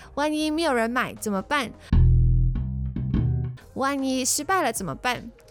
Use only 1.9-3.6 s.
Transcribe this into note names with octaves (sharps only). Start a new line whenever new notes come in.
E1
C2
C2
D#2 B2